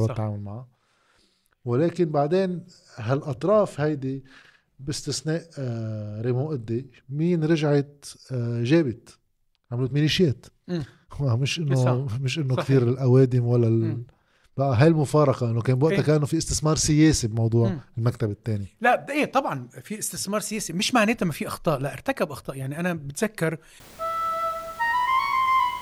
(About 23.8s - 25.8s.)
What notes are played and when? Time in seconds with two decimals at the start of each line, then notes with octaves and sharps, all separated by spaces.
24.00 E5
24.80 A#5
24.93 B5
25.07 C6
25.19 C#6
25.33 C6
25.47 C6
25.59 B5